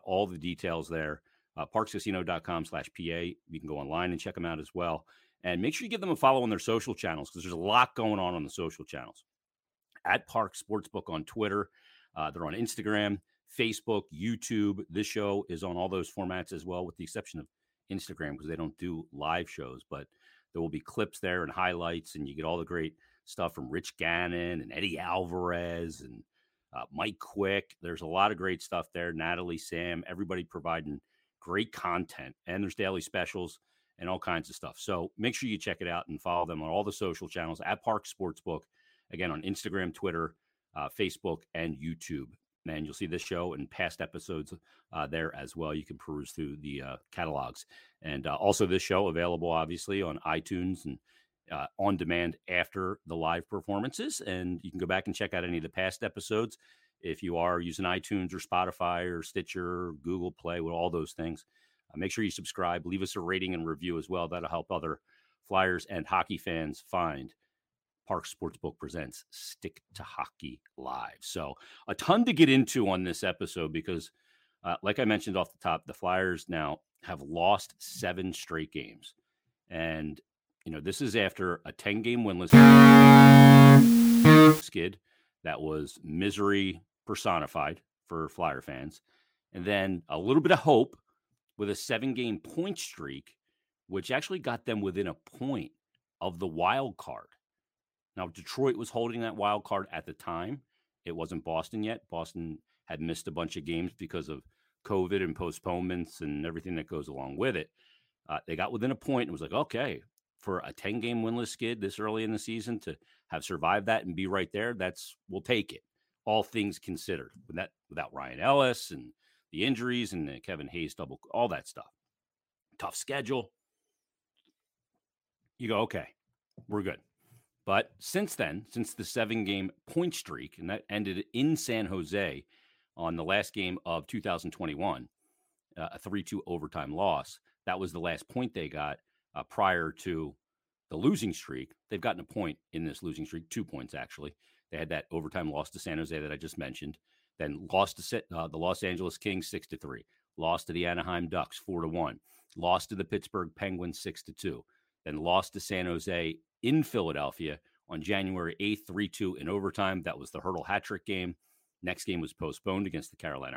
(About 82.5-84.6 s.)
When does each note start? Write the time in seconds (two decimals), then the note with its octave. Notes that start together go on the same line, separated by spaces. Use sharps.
82.53 C#3 A#3
84.25 D#3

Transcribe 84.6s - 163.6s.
skid that was misery personified for Flyer fans. And then a little bit of hope with a seven game point streak, which actually got them within a point of the wild card. Now, Detroit was holding that wild card at the time. It wasn't Boston yet. Boston had missed a bunch of games because of COVID and postponements and everything that goes along with it. Uh, they got within a point and was like, okay, for a 10 game winless skid this early in the season to have survived that and be right there, that's we'll take it. All things considered, that without Ryan Ellis and the injuries and the Kevin Hayes double, all that stuff. Tough schedule. You go, okay, we're good. But since then, since the seven game point streak, and that ended in San Jose on the last game of 2021, uh, a 3 2 overtime loss, that was the last point they got uh, prior to the losing streak. They've gotten a point in this losing streak, two points actually. They had that overtime loss to San Jose that I just mentioned. Then lost to uh, the Los Angeles Kings six to three. Lost to the Anaheim Ducks four to one. Lost to the Pittsburgh Penguins six to two. Then lost to San Jose in Philadelphia on January 8th, 3 2 in overtime. That was the Hertl hat trick game. Next game was postponed against the Carolina